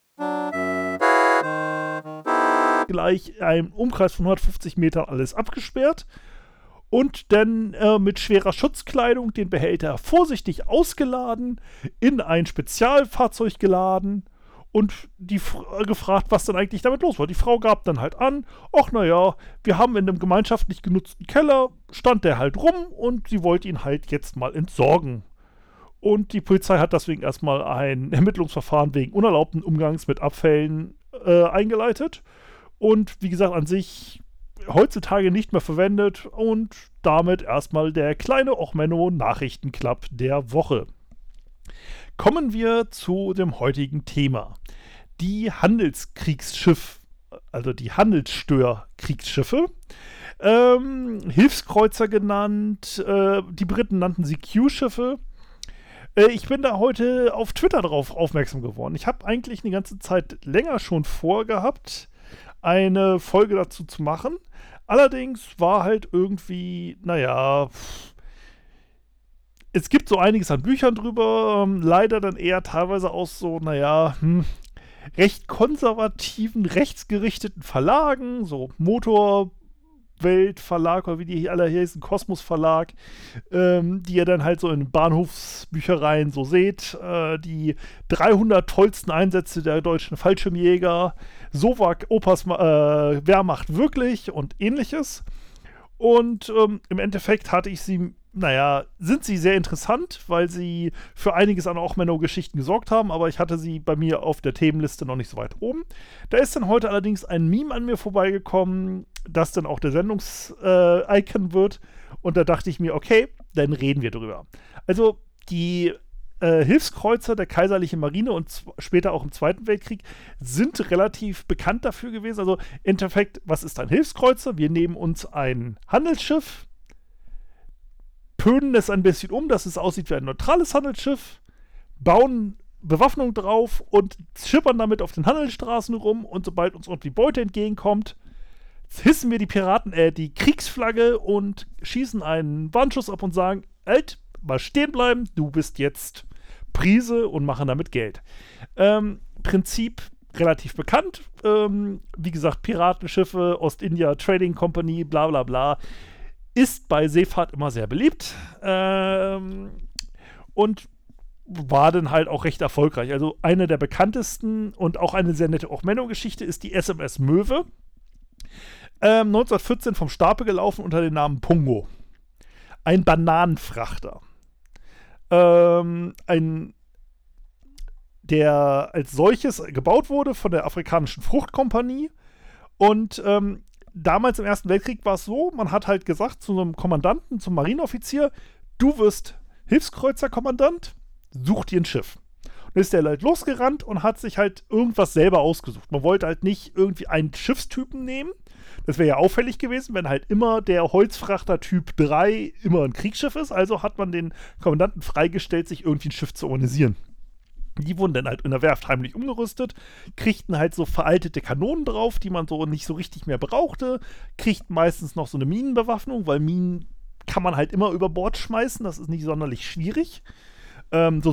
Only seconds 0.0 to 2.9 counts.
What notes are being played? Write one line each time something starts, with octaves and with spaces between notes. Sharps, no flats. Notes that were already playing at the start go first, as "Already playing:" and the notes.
F#3 D4
F#2 E5
E4 F#4 G#4 B4 C#5 F5
D#3 C5
D#3
B3 D#4 E4 G4 A4 C5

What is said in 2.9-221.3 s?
gleich einen Umkreis von 150 Metern alles abgesperrt und dann äh, mit schwerer Schutzkleidung den Behälter vorsichtig ausgeladen, in ein Spezialfahrzeug geladen und die äh, gefragt, was denn eigentlich damit los war. Die Frau gab dann halt an, ach naja, wir haben in einem gemeinschaftlich genutzten Keller, stand der halt rum und sie wollte ihn halt jetzt mal entsorgen. Und die Polizei hat deswegen erstmal ein Ermittlungsverfahren wegen unerlaubten Umgangs mit Abfällen äh, eingeleitet. Und wie gesagt, an sich heutzutage nicht mehr verwendet und damit erstmal der kleine Ochmenno Nachrichtenclub der Woche. Kommen wir zu dem heutigen Thema. Die Handelskriegsschiffe, also die Handelsstörkriegsschiffe, ähm, Hilfskreuzer genannt, äh, die Briten nannten sie Q-Schiffe. Äh, ich bin da heute auf Twitter drauf aufmerksam geworden. Ich habe eigentlich eine ganze Zeit länger schon vorgehabt, eine Folge dazu zu machen. Allerdings war halt irgendwie, naja, es gibt so einiges an Büchern drüber, ähm, leider dann eher teilweise aus so, naja, hm, recht konservativen, rechtsgerichteten Verlagen, so Motorwelt Verlag oder wie die alle heißen, Kosmos Verlag, ähm, die ihr dann halt so in Bahnhofsbüchereien so seht. Äh, die 300 tollsten Einsätze der deutschen Fallschirmjäger, so war Opas äh, Wehrmacht wirklich und ähnliches. Und ähm, im Endeffekt hatte ich sie naja, sind sie sehr interessant, weil sie für einiges an auch Menno-Geschichten gesorgt haben, aber ich hatte sie bei mir auf der Themenliste noch nicht so weit oben. Da ist dann heute allerdings ein Meme an mir vorbeigekommen, das dann auch der Sendungs-Icon äh, wird. Und da dachte ich mir, okay, dann reden wir drüber. Also, die äh, Hilfskreuzer der Kaiserlichen Marine und später auch im Zweiten Weltkrieg sind relativ bekannt dafür gewesen. Also, im Endeffekt, was ist ein Hilfskreuzer? Wir nehmen uns ein Handelsschiff, pönen es ein bisschen um, dass es aussieht wie ein neutrales Handelsschiff, bauen Bewaffnung drauf und schippern damit auf den Handelsstraßen rum und sobald uns irgendwie Beute entgegenkommt, hissen wir die Piraten, äh, die Kriegsflagge und schießen einen Warnschuss ab und sagen, Alt, mal stehen bleiben, du bist jetzt Prise und machen damit Geld. Ähm, Prinzip relativ bekannt. Ähm, wie gesagt, Piratenschiffe, Ostindia Trading Company, bla bla bla ist bei Seefahrt immer sehr beliebt ähm, und war dann halt auch recht erfolgreich. Also eine der bekanntesten und auch eine sehr nette Ochmenno-Geschichte ist die SMS Möwe. Ähm, 1914 vom Stapel gelaufen unter dem Namen Pungo. Ein Bananenfrachter. Ähm, ein, der als solches gebaut wurde von der Afrikanischen Fruchtkompanie. Und ähm, damals im Ersten Weltkrieg war es so, man hat halt gesagt zu einem Kommandanten, zum Marineoffizier, du wirst Hilfskreuzerkommandant, such dir ein Schiff. Und ist der halt losgerannt und hat sich halt irgendwas selber ausgesucht. Man wollte halt nicht irgendwie einen Schiffstypen nehmen. Das wäre ja auffällig gewesen, wenn halt immer der Holzfrachter Typ 3 immer ein Kriegsschiff ist. Also hat man den Kommandanten freigestellt, sich irgendwie ein Schiff zu organisieren. Die wurden dann halt in der Werft heimlich umgerüstet, kriegten halt so veraltete Kanonen drauf, die man so nicht so richtig mehr brauchte, kriegten meistens noch so eine Minenbewaffnung, weil Minen kann man halt immer über Bord schmeißen, das ist nicht sonderlich schwierig. Ähm, so